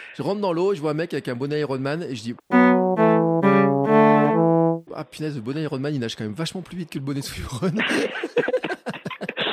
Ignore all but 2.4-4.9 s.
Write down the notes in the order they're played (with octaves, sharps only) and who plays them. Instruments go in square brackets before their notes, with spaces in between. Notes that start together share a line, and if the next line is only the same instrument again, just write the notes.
[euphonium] F#3 [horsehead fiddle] B3
[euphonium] E3 [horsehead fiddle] A3
[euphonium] C#3 [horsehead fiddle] G3
[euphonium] D3 [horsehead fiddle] A3
[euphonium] E3